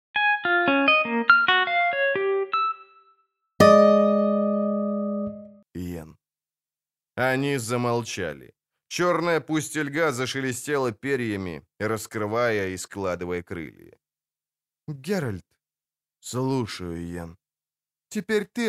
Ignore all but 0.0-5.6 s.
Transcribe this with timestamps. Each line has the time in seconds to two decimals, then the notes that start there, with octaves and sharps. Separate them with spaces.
0.16 G#5
0.45 F4
0.68 C#4
0.88 D#5
1.05 A#3
1.30 F6
1.48 F#4
1.67 F5
1.93 C#5
2.16 G4
2.53 E6
3.60 G#3 D5 D#5 D#6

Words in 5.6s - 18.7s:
Иен. Они замолчали. Черная пустельга зашелестела перьями, раскрывая и складывая крылья. «Геральт!» «Слушаю, Иен». «Теперь ты